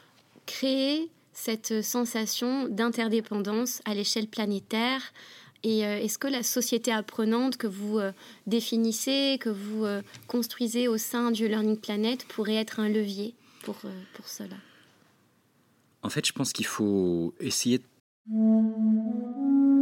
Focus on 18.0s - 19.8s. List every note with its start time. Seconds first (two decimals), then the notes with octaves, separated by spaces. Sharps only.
18.27 A3
18.73 A3
19.04 B3
19.35 C#4